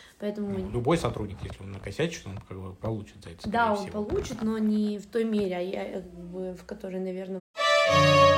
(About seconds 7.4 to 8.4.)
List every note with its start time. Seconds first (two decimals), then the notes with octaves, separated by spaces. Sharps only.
7.59 D5 E5
7.88 F#2 D3 F3 C#5 D#5